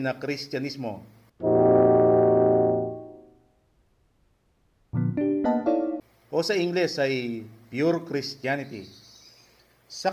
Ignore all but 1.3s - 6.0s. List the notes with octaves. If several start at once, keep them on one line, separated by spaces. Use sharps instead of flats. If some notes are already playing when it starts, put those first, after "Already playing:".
F2 A#2 C4 D#4 F#4 G4
A#2 D3 F3 B3
D4 G4
A#3 B3 B4 D#5 F#5 A5
D#4 E4 A4 C#5 D5 F5